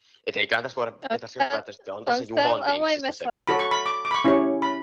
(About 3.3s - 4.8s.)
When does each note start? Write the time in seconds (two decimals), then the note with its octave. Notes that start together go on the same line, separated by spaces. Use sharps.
3.47 F#4 A4 C#5 B5
3.59 C#6
3.71 B5
3.86 D6
4.05 D6
4.11 B5
4.14 C#6
4.24 C#4 E4 G4 C#5
4.62 B5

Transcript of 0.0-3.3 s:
Et eiköhän tässä voida se jotain, että sitten on tässä Onko täällä Juhon avoimessa se.